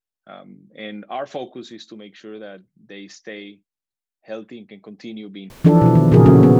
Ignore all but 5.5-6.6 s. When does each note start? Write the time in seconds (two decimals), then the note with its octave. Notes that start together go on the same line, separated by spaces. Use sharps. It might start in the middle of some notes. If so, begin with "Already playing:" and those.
5.65 E3 F3 D4 A4
5.82 B2 E4
5.95 D#3
6.12 A#2 C#3 F3 F#4 G#4 A#4
6.26 C#3 F3 A#3 C#4 F#4 A4
6.43 B3